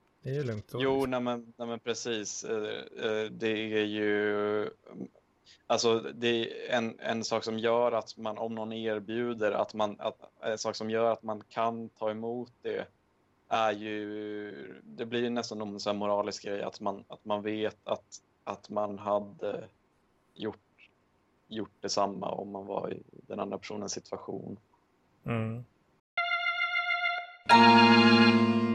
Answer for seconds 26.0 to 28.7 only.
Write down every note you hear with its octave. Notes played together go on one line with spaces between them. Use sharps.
F5
A2 A#3 F4 F5 G#5 A#5 F6